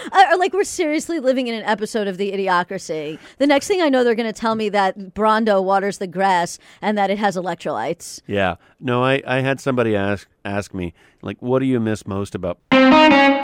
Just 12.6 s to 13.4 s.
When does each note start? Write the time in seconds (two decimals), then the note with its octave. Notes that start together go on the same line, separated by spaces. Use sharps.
12.73 C4
12.92 D#4
13.11 C#4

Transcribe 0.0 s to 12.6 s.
Uh, or like, we're seriously living in an episode of the Idiocracy. The next thing I know, they're going to tell me that Brawndo waters the grass and that it has electrolytes. Yeah. No, I, I had somebody ask ask me, like, what do you miss most about